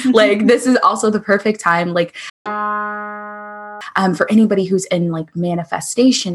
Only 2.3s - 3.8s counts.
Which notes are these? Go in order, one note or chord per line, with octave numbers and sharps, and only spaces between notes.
G#3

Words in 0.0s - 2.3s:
like this is also the perfect time, like